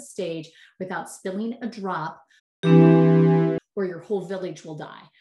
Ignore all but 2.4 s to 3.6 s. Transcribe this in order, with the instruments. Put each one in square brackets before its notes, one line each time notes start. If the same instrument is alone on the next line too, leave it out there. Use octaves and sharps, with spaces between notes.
[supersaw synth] E3 [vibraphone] C4 D4 G4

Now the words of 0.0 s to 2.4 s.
stage without spilling a drop